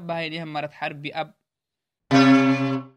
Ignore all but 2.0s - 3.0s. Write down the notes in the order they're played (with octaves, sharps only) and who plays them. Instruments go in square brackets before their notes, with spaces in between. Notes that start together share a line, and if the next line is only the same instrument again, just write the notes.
[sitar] C3 C#5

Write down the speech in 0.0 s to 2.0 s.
بهنها مرت حرب أب.